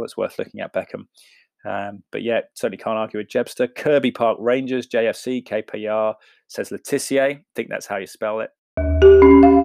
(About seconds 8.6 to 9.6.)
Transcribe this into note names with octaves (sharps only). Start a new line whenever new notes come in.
D#2
G4
C#4
F5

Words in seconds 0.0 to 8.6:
That's worth looking at Beckham. Um, but yeah, certainly can't argue with Jebster. Kirby Park Rangers, JFC, KPR, says Letitia. I think that's how you spell it.